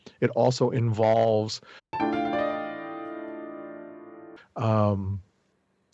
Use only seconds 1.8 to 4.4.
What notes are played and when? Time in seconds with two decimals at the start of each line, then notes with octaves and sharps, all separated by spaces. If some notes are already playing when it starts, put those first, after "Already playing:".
1.93 A5
1.99 A2 A3 D4 F4 G5
2.13 F5
2.25 F5
2.33 D5
2.38 D#5
2.51 D5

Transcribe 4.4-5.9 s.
um,